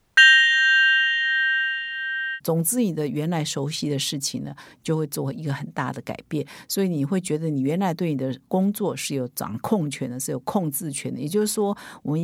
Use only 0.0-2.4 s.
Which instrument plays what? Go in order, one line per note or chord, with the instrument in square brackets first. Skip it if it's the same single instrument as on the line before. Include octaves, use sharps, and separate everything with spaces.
[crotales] G6 A#6 F7 G7